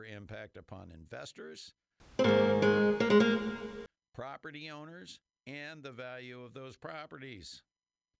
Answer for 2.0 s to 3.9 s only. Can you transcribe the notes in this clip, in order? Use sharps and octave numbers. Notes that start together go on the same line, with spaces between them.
C4
G#2 D#3 A#3
G#3
A#3
G#3
A#3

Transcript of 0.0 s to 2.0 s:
impact upon investors,